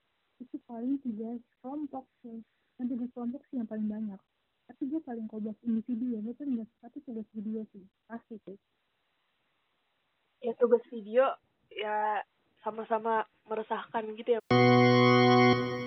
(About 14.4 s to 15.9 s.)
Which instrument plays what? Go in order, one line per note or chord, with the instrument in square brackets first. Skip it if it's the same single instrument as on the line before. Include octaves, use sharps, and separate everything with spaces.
[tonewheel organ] B2 B3 F#4 C6 C#6